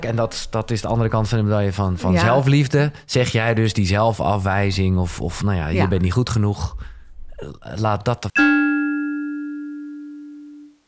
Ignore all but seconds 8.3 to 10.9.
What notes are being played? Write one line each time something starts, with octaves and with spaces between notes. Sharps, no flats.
D4 F6 G#6 E7